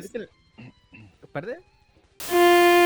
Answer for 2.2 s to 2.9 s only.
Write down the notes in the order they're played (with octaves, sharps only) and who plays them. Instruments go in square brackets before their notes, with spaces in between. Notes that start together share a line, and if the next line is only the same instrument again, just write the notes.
[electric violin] F4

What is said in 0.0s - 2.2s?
el, ¿Perdón?